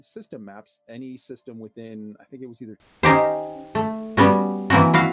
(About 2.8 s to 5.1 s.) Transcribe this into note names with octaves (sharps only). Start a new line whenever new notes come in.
C#4 D#4 G4 C5
A3
G3 B3 C#4 F#4
E3 A#3 C4 C#4 F#4
E4 F#4 F5